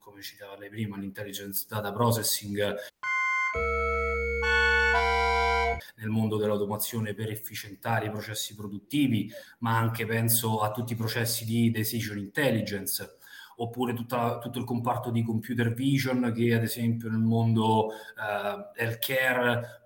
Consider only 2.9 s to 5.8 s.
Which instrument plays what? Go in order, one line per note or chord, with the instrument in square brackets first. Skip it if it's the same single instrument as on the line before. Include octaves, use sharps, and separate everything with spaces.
[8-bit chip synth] C6 F#6 C7
[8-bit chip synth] C#2 A#4 C#7 [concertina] E5
[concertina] A5 C#6 F#6
F5 G5 B5